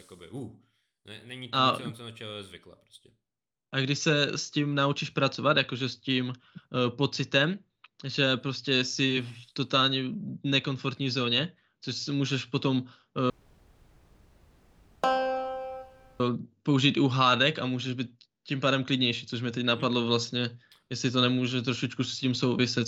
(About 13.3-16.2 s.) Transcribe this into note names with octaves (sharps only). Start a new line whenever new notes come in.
C4